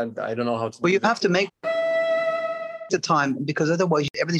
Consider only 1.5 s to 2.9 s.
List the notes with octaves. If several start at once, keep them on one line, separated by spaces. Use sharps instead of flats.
E5